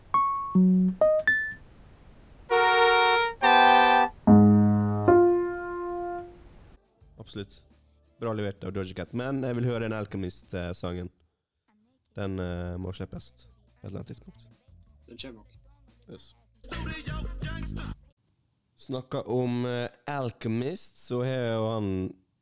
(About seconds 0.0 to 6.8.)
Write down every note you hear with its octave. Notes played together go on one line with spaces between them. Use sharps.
C#6
F#3
D#5
A6
F#4 A4 A#4
B3 G4 C5 G5 A5
G#2
F4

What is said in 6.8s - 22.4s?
Absolutt. Bra levert av Doja Cat. Men jeg vil høre den Alchemist-sangen. Den uh, må slippes et eller annet tidspunkt. Den kommer nok. Yes. Snakka om uh, Alchemist, så har jo han